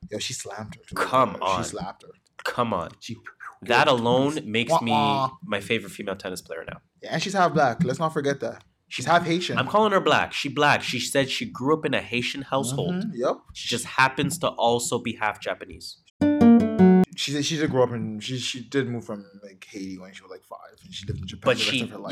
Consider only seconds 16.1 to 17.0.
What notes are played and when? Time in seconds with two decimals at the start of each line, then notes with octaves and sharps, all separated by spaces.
16.21 D4
16.41 A#3
16.60 A3
16.79 F#3